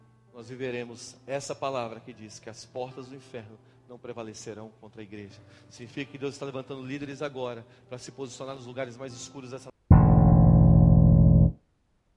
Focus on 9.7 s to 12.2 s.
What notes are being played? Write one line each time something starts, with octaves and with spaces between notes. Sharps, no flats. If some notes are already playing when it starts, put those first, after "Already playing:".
E1 A1 G#2 D3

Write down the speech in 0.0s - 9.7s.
nós viveremos essa palavra que diz que as portas do inferno não prevalecerão contra a igreja. Significa que Deus está levantando líderes agora para se posicionar nos lugares mais escuros dessa